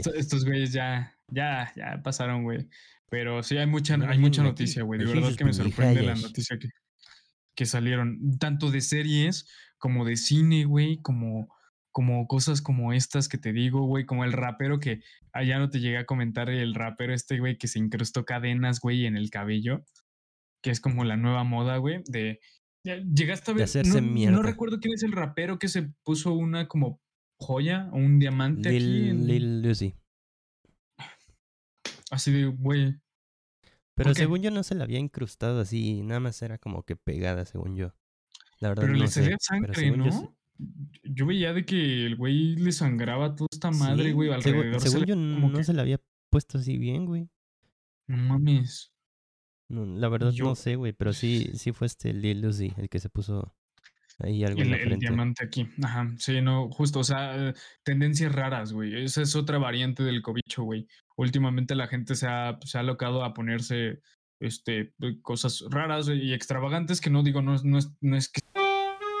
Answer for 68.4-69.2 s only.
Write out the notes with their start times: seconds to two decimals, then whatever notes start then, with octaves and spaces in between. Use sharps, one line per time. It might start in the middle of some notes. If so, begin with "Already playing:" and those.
68.56 G4
69.01 G#4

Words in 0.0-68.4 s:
Esto- estos güeyes ya, ya, ya pasaron, güey. Pero sí hay mucha, hay mucha noticia, güey. De verdad que me sorprende la noticia que, que salieron. Tanto de series como de cine, güey, como, como cosas como estas que te digo, güey, como el rapero que allá no te llegué a comentar, el rapero este, güey, que se incrustó cadenas, güey, en el cabello, que es como la nueva moda, güey, de... Llegaste a De ver, hacerse no, mierda. no recuerdo quién es el rapero que se puso una como joya o un diamante aquí Lil, en- Lil Lucy. Así de, güey. Pero según yo no se la había incrustado así, nada más era como que pegada, según yo. La verdad Pero no le salía sangre, según yo. ¿no? Yo veía de que el güey le sangraba toda esta madre, Sí, güey, alrededor. Según, se le- yo como no que- se la había puesto así bien, güey. No mames. No, la verdad Yo- no sé, güey, pero sí, sí fue este Lil Lucy el que se puso Hay algo en El, el diamante aquí. Ajá. Sí, no, justo. O sea, tendencias raras, güey. Esa es otra variante del cobicho, güey. Últimamente la gente se ha, se ha locado a ponerse este, cosas raras y extravagantes que no digo, no, es- no, es, no es que